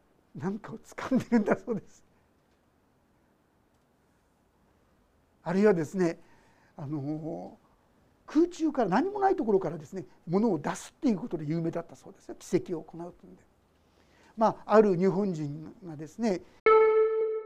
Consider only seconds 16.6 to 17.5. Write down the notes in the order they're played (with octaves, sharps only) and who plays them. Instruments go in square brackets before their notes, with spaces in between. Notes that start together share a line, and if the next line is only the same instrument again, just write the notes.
[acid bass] A4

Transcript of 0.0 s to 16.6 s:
何かを掴んでるんだそうです。あるいはですねあの空中から何もないところからですね物を出すっていうことで有名だったそうですよ。奇跡を行うというんで。まあ、ある日本人がですね